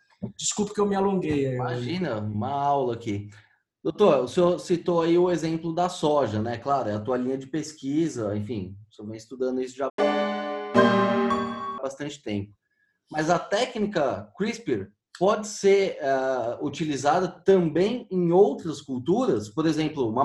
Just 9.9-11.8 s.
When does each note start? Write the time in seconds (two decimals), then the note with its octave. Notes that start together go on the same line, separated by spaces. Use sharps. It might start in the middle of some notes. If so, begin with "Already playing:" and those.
9.98 G#3 D4 D5 F#5
10.74 A#2 G3 D#5 C6 G6
11.30 C#6